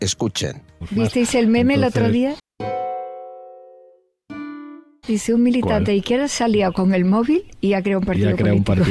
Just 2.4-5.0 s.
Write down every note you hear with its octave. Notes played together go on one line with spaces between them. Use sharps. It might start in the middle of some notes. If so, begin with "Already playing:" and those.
F#4 A4 B4 C5 F#5
D4 E4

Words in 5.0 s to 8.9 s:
Dice un militante de izquierda ha liado con el móvil y ha creado un partido Ya crea un político.